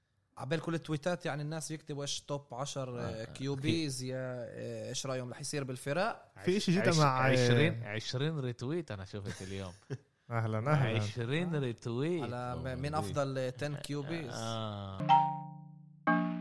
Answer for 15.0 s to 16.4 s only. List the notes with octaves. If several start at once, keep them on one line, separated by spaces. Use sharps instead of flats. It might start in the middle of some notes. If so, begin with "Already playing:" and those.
Already playing: D3 F3 D4
G5 A#5
F3 A#3 D4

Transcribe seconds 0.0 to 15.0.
عبال كل التويتات يعني الناس يكتبوا إيش top 10 آه، QBs يا آه، إيش رأيهم رح يصير بالفرق؟ في إشي جدا مع 20 20 retweet أنا شفت اليوم. أهلا أهلا. 20 retweet. على م- مين أفضل 10 QBs آه.